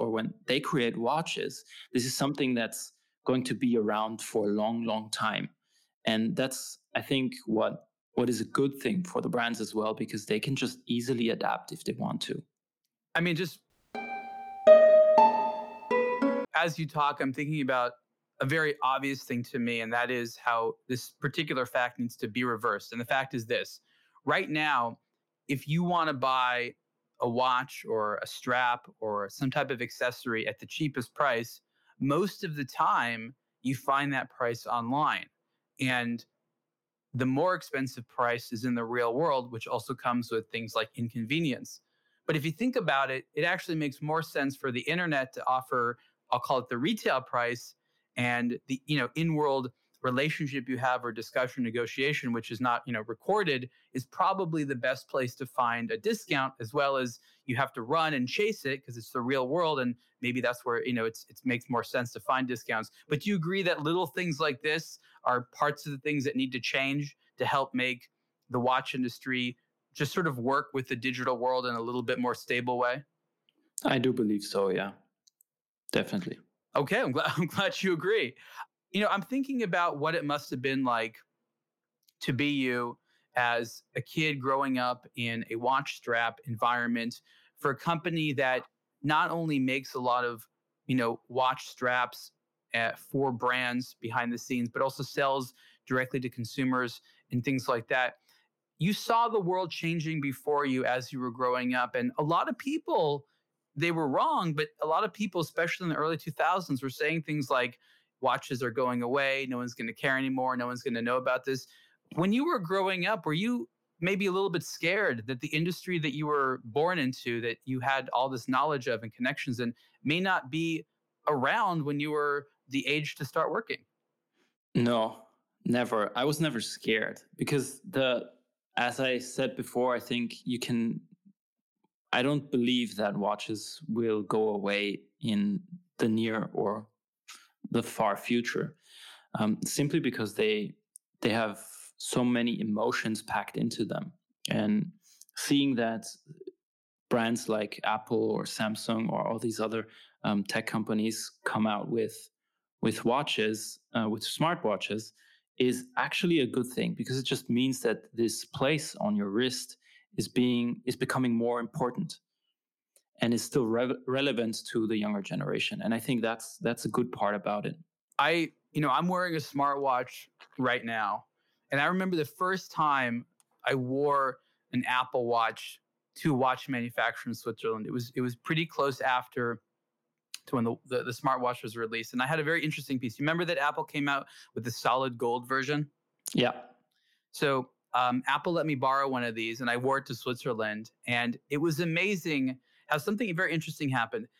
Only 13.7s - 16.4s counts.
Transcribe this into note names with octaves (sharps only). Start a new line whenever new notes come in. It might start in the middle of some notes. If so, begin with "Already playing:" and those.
G5
D#5
A5
B4
C#4